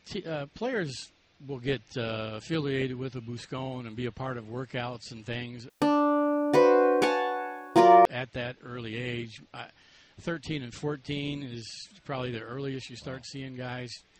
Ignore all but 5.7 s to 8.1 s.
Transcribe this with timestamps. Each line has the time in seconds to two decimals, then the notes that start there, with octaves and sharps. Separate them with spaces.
5.82 D4
6.53 F#4 B4 C5
7.02 C#5 F#5 G#5 A5
7.76 F#3 F4 A#4 D5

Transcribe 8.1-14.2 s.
at that early age. 13 and 14 is probably the earliest you start seeing guys.